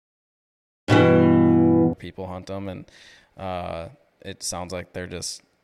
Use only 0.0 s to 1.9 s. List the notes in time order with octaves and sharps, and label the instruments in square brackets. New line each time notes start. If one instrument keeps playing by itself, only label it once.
[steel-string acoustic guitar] G2 B2 D3 E3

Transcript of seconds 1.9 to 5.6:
people hunt them, and uh, it sounds like they're just,